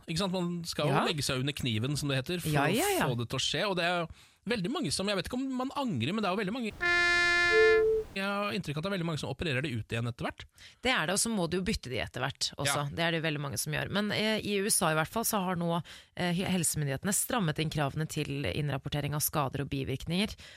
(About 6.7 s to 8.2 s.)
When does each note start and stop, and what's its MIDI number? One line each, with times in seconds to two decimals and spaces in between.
6.82 7.79 65
7.51 7.99 69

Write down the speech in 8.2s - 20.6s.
jeg har inntrykk av at det er veldig mange som opererer det ut igjen etter hvert. Det er det, og så må du jo bytte de etter hvert også. Ja. Det er det veldig mange som gjør. Men eh, i USA i hvert fall så har nå eh, helsemyndighetene strammet inn kravene til innrapportering av skader og bivirkninger